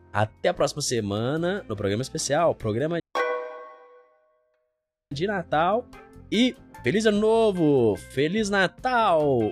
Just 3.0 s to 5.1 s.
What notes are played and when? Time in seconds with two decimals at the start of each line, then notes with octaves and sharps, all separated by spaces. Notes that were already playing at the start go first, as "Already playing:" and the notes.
3.15 B4 D#5 G5 C#6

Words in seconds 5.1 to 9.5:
de Natal. E feliz ano novo! Feliz Natal!